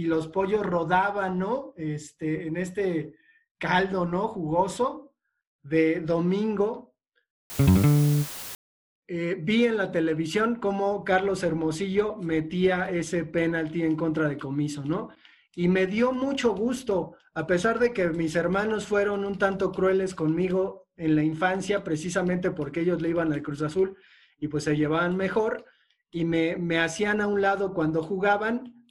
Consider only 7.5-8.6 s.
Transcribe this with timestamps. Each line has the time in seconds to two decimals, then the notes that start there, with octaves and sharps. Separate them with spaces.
7.59 C#3
7.67 F#2
7.76 G2
7.84 D3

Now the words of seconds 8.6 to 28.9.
eh, vi en la televisión cómo Carlos Hermosillo metía ese penalti en contra de Comiso, ¿no? Y me dio mucho gusto, a pesar de que mis hermanos fueron un tanto crueles conmigo en la infancia, precisamente porque ellos le iban al Cruz Azul y pues se llevaban mejor y me, me hacían a un lado cuando jugaban,